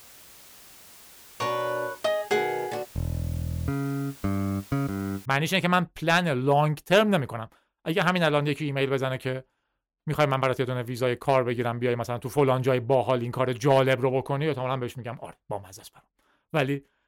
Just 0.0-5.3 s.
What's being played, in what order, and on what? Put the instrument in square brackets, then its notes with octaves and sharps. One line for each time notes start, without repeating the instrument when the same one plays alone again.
[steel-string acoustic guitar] B2 D4 [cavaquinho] A#4 B4 C#5
[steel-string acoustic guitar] G#4 [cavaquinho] D#5 D#6
[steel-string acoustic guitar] B2 D#3 B3 [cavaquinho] G#4 F#5
[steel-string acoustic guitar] D3 F#4
[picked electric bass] E1
C#3
G2
C#3
G2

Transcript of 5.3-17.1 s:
معنیش اینه که من plan long term نمی‌کنم. اگه همین الان یکی ایمیل بزنه که می‌خوای من برات یه دونه ویزای کار بگیرم بیای مثلا تو فلان جای باحال این کار جالب رو بکنی احتمالاً بهش میگم آره با مزه برام ولی